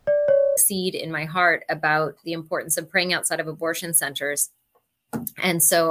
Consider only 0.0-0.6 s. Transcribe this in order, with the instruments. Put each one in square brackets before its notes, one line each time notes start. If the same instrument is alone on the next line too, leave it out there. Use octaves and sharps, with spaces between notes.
[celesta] D5
C#5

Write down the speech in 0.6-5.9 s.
seed in my heart about the importance of praying outside of abortion centers and so